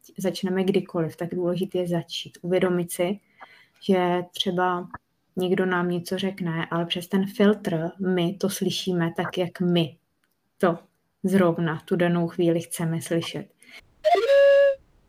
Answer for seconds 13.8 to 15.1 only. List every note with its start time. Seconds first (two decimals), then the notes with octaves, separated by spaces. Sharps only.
14.05 D#5
14.10 F5
14.16 G4
14.21 A#4
14.27 C#5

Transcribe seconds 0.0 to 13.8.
začneme kdykoliv, tak důležité je začít. Uvědomit si, že třeba někdo nám něco řekne, ale přes ten filtr my to slyšíme tak, jak my to zrovna tu danou chvíli chceme slyšet.